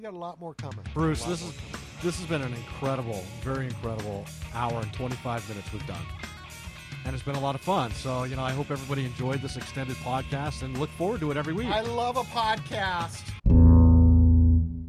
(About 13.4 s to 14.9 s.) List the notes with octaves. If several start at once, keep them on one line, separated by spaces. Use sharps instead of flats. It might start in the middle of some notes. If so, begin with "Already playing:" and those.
A1 E2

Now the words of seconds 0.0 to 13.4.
got a lot more coming. Bruce, this is coming. this has been an incredible, very incredible hour and 25 minutes we've done. And it's been a lot of fun. So, you know, I hope everybody enjoyed this extended podcast and look forward to it every week. I love a podcast.